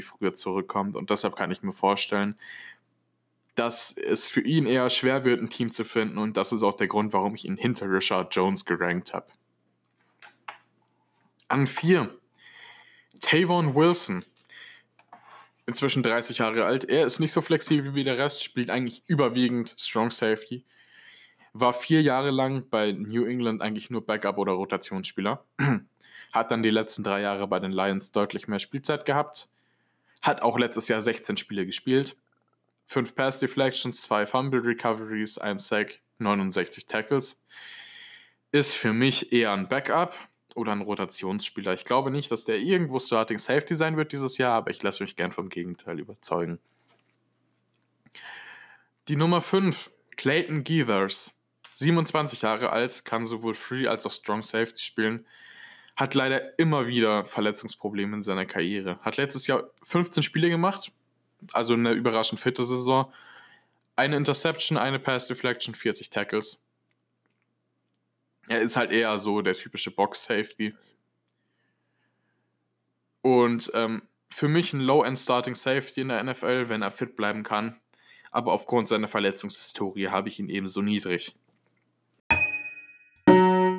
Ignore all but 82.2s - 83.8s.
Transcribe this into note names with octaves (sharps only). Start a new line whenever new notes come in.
D#7
F#3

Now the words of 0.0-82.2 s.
früher zurückkommt. Und deshalb kann ich mir vorstellen, dass es für ihn eher schwer wird, ein Team zu finden. Und das ist auch der Grund, warum ich ihn hinter Richard Jones gerankt habe. An 4. Tavon Wilson. Inzwischen 30 Jahre alt. Er ist nicht so flexibel wie der Rest, spielt eigentlich überwiegend Strong Safety. War vier Jahre lang bei New England eigentlich nur Backup- oder Rotationsspieler. Hat dann die letzten drei Jahre bei den Lions deutlich mehr Spielzeit gehabt. Hat auch letztes Jahr 16 Spiele gespielt. 5 Pass Deflections, 2 Fumble Recoveries, 1 Sack, 69 Tackles. Ist für mich eher ein Backup oder ein Rotationsspieler. Ich glaube nicht, dass der irgendwo Starting Safety sein wird dieses Jahr, aber ich lasse mich gern vom Gegenteil überzeugen. Die Nummer 5, Clayton Geethers. 27 Jahre alt, kann sowohl Free als auch Strong Safety spielen hat leider immer wieder Verletzungsprobleme in seiner Karriere. Hat letztes Jahr 15 Spiele gemacht, also eine überraschend fitte Saison. Eine Interception, eine Pass Deflection, 40 Tackles. Er ist halt eher so der typische Box-Safety. Und ähm, für mich ein Low-End-Starting Safety in der NFL, wenn er fit bleiben kann. Aber aufgrund seiner Verletzungshistorie habe ich ihn eben so niedrig.